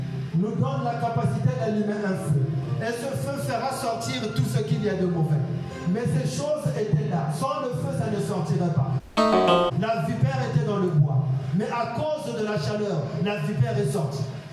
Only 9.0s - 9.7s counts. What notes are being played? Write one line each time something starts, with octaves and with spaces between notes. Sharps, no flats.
A3 D#4
F#2
F3